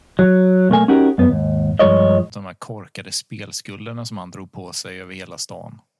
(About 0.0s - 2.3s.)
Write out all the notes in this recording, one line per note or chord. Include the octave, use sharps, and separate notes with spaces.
F#3
B1 A3 A#3 G#5
C#4 D#4 F#4 G4 A#4
F#2 B3
D#2 G#2
G2 F3 G#3 C#5 D#5